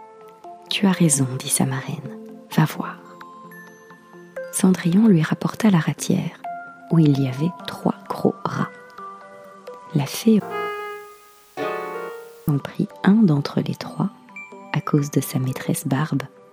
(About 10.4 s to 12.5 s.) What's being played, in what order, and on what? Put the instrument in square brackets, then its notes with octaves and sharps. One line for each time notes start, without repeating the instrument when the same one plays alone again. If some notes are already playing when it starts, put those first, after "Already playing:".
Already playing: [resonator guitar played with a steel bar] A2 F3 A#3 G4
[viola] G#4
[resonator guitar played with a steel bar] F3 G#3 B3 D4 F#4 [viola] A4
[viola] A#4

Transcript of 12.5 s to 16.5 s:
en prit un d'entre les trois, à cause de sa maîtresse Barbe,